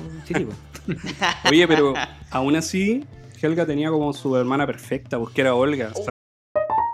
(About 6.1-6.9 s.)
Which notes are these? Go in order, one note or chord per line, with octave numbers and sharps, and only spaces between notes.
D#5
A5
A#5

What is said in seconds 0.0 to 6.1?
sí, sí, pues. Oye, pero aún así, Helga tenía como su hermana perfecta, pues que era Olga, ¿se Oh.